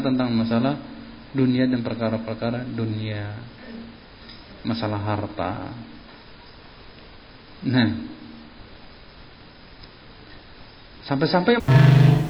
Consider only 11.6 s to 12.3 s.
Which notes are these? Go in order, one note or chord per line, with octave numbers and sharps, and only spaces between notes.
C3 D#3